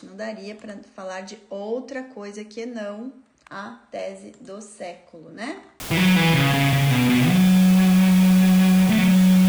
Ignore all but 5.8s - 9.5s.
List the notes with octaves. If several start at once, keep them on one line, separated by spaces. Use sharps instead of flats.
E3
F#3
E3
C#3
C#3
C#3
B2
B2
F#3
A3
F#3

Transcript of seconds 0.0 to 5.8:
Não daria para falar de outra coisa que não a tese do século, né?